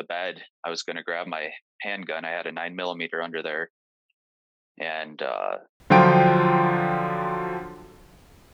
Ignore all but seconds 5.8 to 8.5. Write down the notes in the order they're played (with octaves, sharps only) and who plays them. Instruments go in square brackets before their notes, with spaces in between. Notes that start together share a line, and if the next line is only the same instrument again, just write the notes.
[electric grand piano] D3 F3 F#3 F4 G5 D7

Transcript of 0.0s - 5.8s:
bed. I was going to grab my handgun. I had a nine millimeter under there. And uh,